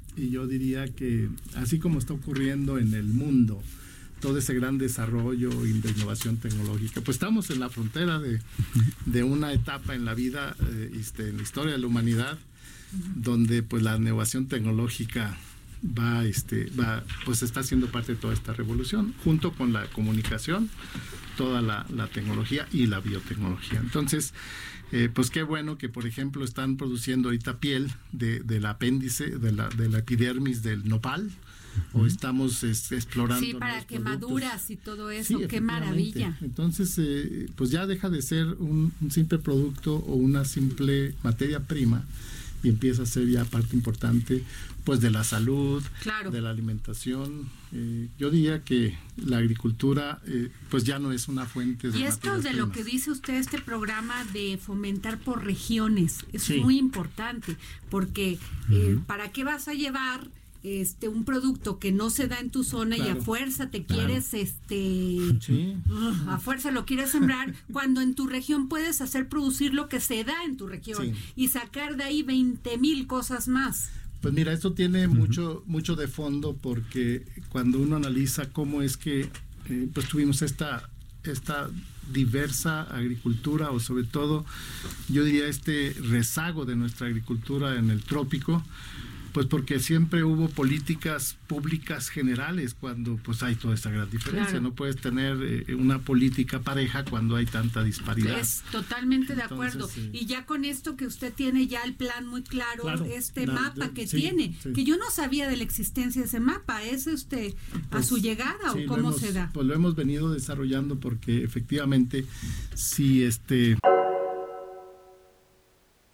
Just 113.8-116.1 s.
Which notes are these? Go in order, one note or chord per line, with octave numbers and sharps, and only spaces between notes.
F#4 A#4 C#5 F#5 B5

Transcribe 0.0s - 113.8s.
Y yo diría que así como está ocurriendo en el mundo, todo ese gran desarrollo y de innovación tecnológica. Pues estamos en la frontera de, de una etapa en la vida, eh, este, en la historia de la humanidad, donde pues la innovación tecnológica va, este, va, pues está siendo parte de toda esta revolución, junto con la comunicación, toda la, tecnología y la biotecnología. Entonces, eh, pues qué bueno que, por ejemplo, están produciendo ahorita piel de, del apéndice, de la, de la epidermis del nopal, o estamos explorando. Sí, para quemaduras y todo eso, qué maravilla. Entonces, eh, pues ya deja de ser un, simple producto o una simple materia prima y empieza a ser ya parte importante pues de la salud, de la alimentación. Eh, yo diría que la agricultura eh, pues ya no es una fuente de... Y esto de lo que dice usted, este programa de fomentar por regiones, es muy importante, porque eh, ¿para qué vas a llevar este un producto que no se da en tu zona y a fuerza te quieres este a fuerza lo quieres sembrar cuando en tu región puedes hacer producir lo que se da en tu región y sacar de ahí 20 mil cosas más. Pues mira esto tiene mucho mucho de fondo porque cuando uno analiza cómo es que eh, pues tuvimos esta esta diversa agricultura o sobre todo yo diría este rezago de nuestra agricultura en el trópico pues porque siempre hubo políticas públicas generales cuando pues hay toda esta gran diferencia. No puedes tener eh, una política pareja cuando hay tanta disparidad. Es totalmente de acuerdo. Y ya con esto que usted tiene ya el plan muy claro, este mapa que tiene, que yo no sabía de la existencia de ese mapa, ¿es usted a pues, su llegada o cómo se da? Pues lo hemos venido desarrollando porque efectivamente si este